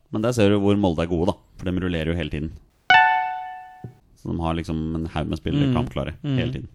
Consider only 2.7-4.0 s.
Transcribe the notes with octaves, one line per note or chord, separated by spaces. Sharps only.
F#5 A5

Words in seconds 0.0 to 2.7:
Men der ser du hvor Molde er gode, da. For de rullerer jo hele tiden.